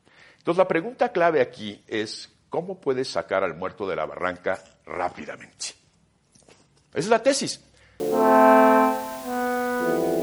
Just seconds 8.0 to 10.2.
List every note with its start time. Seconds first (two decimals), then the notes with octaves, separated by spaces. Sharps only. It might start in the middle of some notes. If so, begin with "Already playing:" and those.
Already playing: D2 D3 F3
8.12 A3 C4
9.23 B3
9.79 F2 E3 G3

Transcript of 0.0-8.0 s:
Entonces, la pregunta clave aquí es, ¿cómo puedes sacar al muerto de la barranca rápidamente? Esa es la tesis.